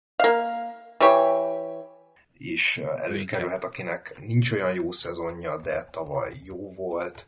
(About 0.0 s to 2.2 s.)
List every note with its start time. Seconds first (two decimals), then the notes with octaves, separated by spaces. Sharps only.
0.20 A#3 F5
1.00 E3 G4 C#5